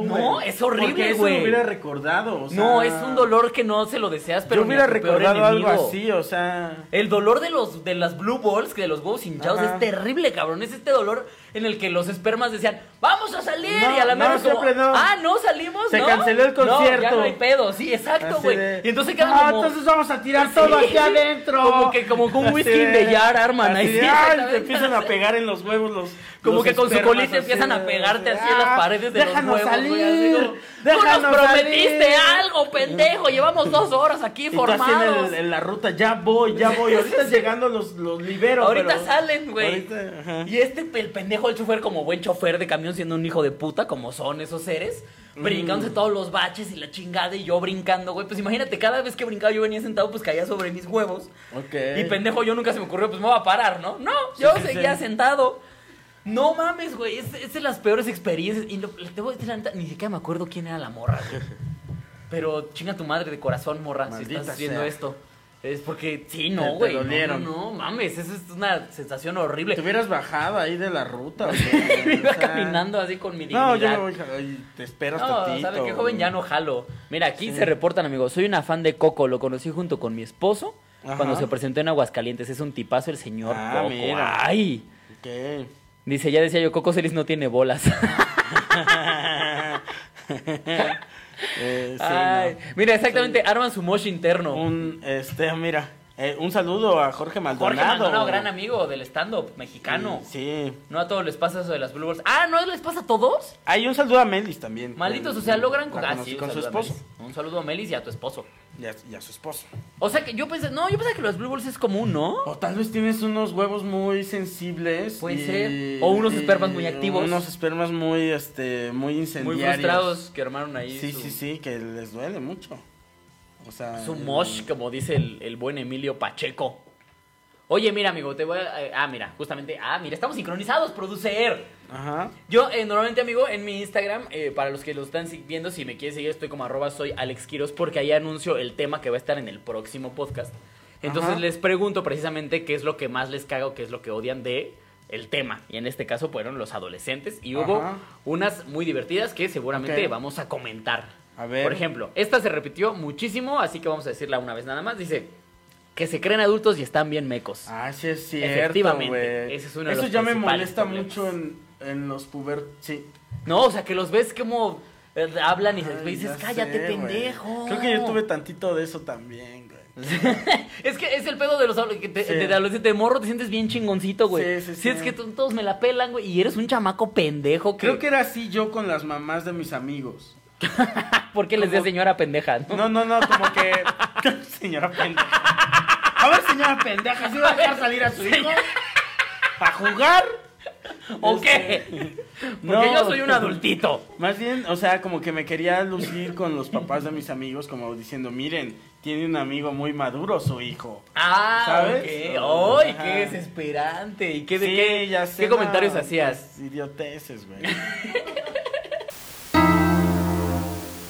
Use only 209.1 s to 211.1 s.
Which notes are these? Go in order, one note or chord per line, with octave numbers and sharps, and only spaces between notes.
F2 D#4 E4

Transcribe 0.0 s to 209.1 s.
No, es horrible, güey. lo hubiera recordado, o sea, No, es un dolor que no se lo deseas, pero yo hubiera recordado algo así, o sea... El dolor de los de las blue balls, que de los huevos hinchados, Ajá. es terrible, cabrón. Es este dolor en el que los espermas decían, vamos a salir. No, y a la no, mera como, no. ah, no, salimos, Se ¿no? canceló el No, ya concierto. no hay pedo, sí, exacto, güey. de, Y entonces quedan "Ah, como... entonces vamos a tirar todo aquí adentro. Como que- como con whisky de jar arman así ahí, de, sí, "Ay", exactamente. te empiezan a pegar en los huevos los Como los que con su colita empiezan a pegarte así en "Ah, las paredes de los déjanos huevos, salir, güey, así como, déjanos Tú nos prometiste salir". algo, pendejo. Llevamos dos horas aquí así en, formados. el- en la ruta, ya voy, ya voy. Ahorita llegando los, los libero. Ahorita pero- salen, güey. Ahorita. Y este el pendejo el chofer como buen chofer de camión siendo un hijo de puta como son esos seres, brincándose todos los baches y la chingada y yo brincando, güey. Pues imagínate, cada vez que brincaba yo venía sentado pues caía sobre mis huevos. Ok. Y pendejo yo nunca se me ocurrió pues me voy a parar, ¿no? No, yo sí, seguía sí. sentado. No mames, güey, es, es de las peores experiencias. Y lo, te voy a decir la neta, ni siquiera me acuerdo quién era la morra, güey. Pero chinga tu madre de corazón, morra, si estás sea. esto. Es porque, sí, no, güey. No, no, no, mames, eso es una sensación horrible. Te hubieras bajado ahí de la ruta. Me sea, iba o sea, caminando así con mi dignidad. No, yo me voy. ay, te esperas No, tantito. ¿sabe qué joven? Ya no jalo. Mira, aquí Sí. se reportan, amigos. Soy una fan de Coco. Lo conocí junto con mi esposo Ajá. cuando se presentó en Aguascalientes. Es un tipazo el señor Ah, Coco. mira. ¡Ay! Ok. Dice, ya decía yo, Coco Celis no tiene bolas. Eh, sí, Ay, no. Mira, exactamente, arman su mosh interno. Un, este, mira, eh, un saludo a Jorge Maldonado. Jorge Maldonado, gran amigo del stand-up mexicano. Sí. No a todos les pasa eso de las Blue Balls. Ah, ¿no les pasa a todos? Hay un saludo a Melis también. Malditos, o sea, logran con, ah, sí, con su esposo. Un saludo a Melis y a tu esposo. Y a, y a su esposo. O sea que yo pensé, no, yo pensé que los Blue Balls es común, ¿no? O tal vez tienes unos huevos muy sensibles. Puede y- ser. O unos espermas muy activos. Unos espermas muy, este, muy Muy incendiarios. frustrados que armaron ahí Sí, su, sí, sí, que les duele mucho. O sea. su mosh, como dice el, el buen Emilio Pacheco. Oye, mira, amigo, te voy a... eh, ah, mira, justamente... Ah, mira, estamos sincronizados, producer. Ajá. Yo, eh, normalmente, amigo, en mi Instagram, eh, para los que lo están viendo, si me quieres seguir, estoy como arroba soy Alex Quiroz, porque ahí anuncio el tema que va a estar en el próximo podcast. Entonces Ajá. les pregunto precisamente qué es lo que más les caga o qué es lo que odian de el tema. Y en este caso fueron los adolescentes. Y hubo Ajá. unas muy divertidas que seguramente vamos a comentar. A ver. Por ejemplo, esta se repitió muchísimo, así que vamos a decirla una vez nada más. Dice que se creen adultos y están bien mecos. Ah, sí es cierto, Efectivamente, ese es uno de Eso los ya me molesta problemas. mucho en, en los puber... Sí. No, o sea, que los ves como eh, hablan y Ay, dices, cállate, sé, pendejo. Creo que yo tuve tantito de eso también, güey. es que es el pedo de los adol- que te- Sí. de, de adolescente de morro, te sientes bien chingoncito, güey. Sí, sí, Si sí. es que to- todos me la pelan, güey, y eres un chamaco pendejo. Que, Creo que era así yo con las mamás de mis amigos. ¿Por qué les decía señora pendeja? no? No, no, no, como que... señora pendeja. A ver, señora pendeja, ¿sí va a dejar salir a su hijo? ¿Para jugar? ¿O qué? Porque No. yo soy un adultito. Más bien, o sea, como que me quería lucir con los papás de mis amigos, como diciendo, miren, tiene un amigo muy maduro su hijo. Ah, ¿Sabes? ¡Ay, qué desesperante! ¿Y qué, de Sí, qué, ya sé, qué comentarios hacías? pues, idioteces, güey.